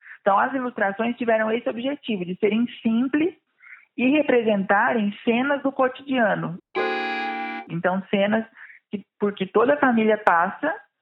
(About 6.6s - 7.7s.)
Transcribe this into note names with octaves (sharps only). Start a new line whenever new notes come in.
A#3 D4 E4 F#4 G#4 A4 C5 G5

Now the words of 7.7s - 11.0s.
Então, cenas que, porque toda a família passa